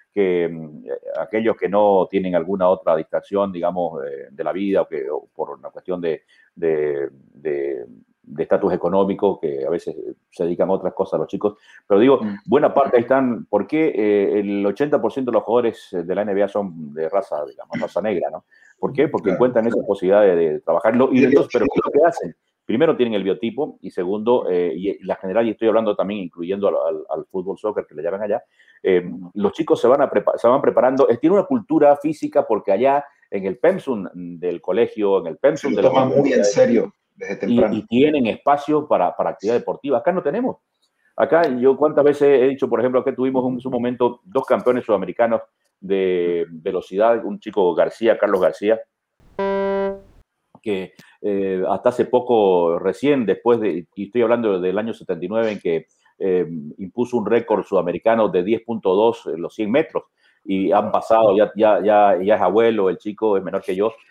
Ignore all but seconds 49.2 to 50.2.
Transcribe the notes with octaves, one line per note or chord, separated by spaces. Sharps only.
G3